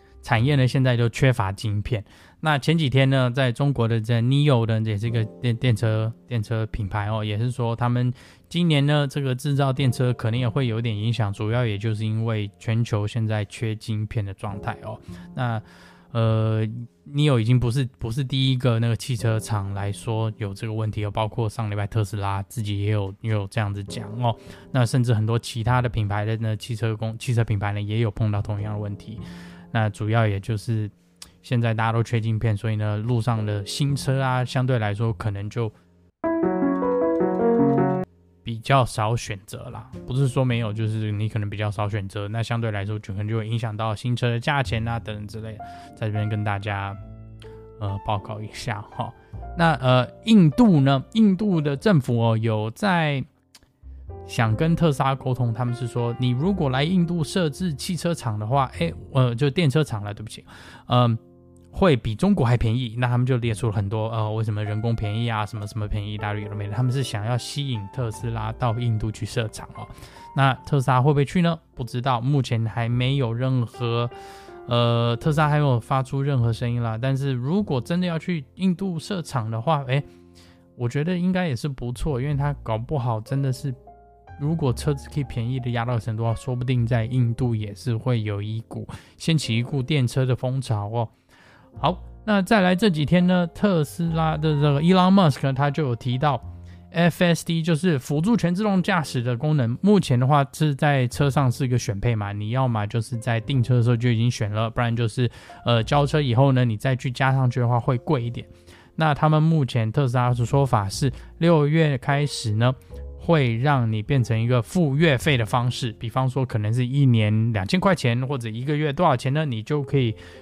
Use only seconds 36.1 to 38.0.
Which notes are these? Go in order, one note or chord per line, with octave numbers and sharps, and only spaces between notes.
E4
F#3
C#4
B4
E4
F#3
A#3
C#3
F#3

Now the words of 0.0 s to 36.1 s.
产业呢现在都缺乏晶片。那前几天呢，在中国的这 NIO 的也是一个电电车电车品牌哦，也是说他们 今年呢这个制造电车可能也会有点影响，主要也就是因为全球现在缺晶片的状态哦。那呃，NIO 已经不是不是第一个那个汽车厂来说有这个问题，包括上礼拜特斯拉自己也有也有这样子讲哦。那甚至很多其他的品牌的呢汽车公汽车品牌呢也有碰到同样的问题。那主要也就是现在大家都缺晶片，所以呢路上的新车啊相对来说可能就